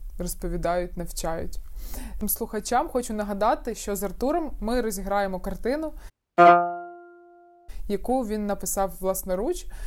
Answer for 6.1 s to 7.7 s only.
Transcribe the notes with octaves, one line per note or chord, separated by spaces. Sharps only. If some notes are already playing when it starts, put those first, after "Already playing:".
F3